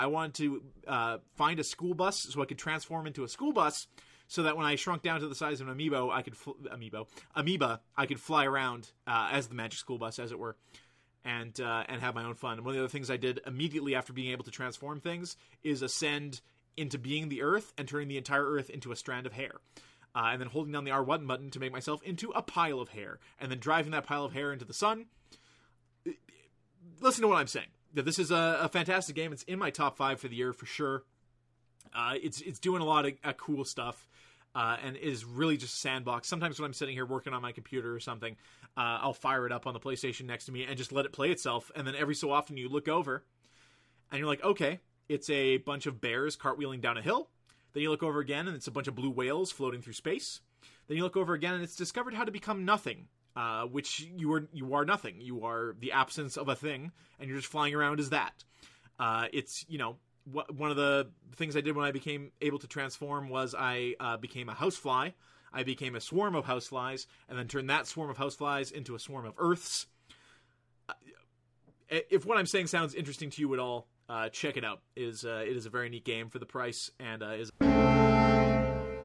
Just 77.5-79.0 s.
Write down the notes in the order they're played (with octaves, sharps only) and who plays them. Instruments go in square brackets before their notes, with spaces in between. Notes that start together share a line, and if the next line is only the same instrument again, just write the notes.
[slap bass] C2 C#4 [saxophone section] G#3 C4 [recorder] A3 [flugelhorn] A4